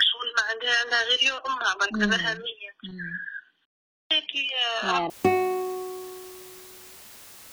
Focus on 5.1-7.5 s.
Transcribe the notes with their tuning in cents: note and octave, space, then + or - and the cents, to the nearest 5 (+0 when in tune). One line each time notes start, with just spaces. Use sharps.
F#4 +0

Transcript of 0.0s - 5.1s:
شغل ما عندها عندها غير يوم برك دابا ربي يرحمها.